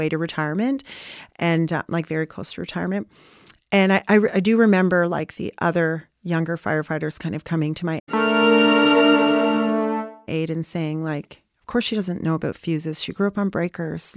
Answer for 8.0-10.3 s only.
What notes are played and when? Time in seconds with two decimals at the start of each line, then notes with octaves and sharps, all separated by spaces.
8.13 A3 D4 A#4 F6